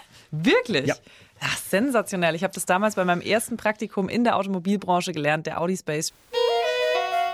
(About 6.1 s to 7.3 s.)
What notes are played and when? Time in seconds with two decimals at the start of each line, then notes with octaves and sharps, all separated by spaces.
6.33 A#4 B4
6.49 F5
6.64 B4 D#5
6.80 D#5
6.95 F#4 F5
7.10 F5